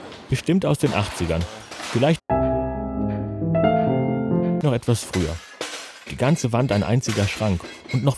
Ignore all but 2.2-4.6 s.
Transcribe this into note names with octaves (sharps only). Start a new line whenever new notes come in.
C2 E5 G#5
C3
G#3
G#2
G#2
E3
E5
A3 F5
C3
A3
F3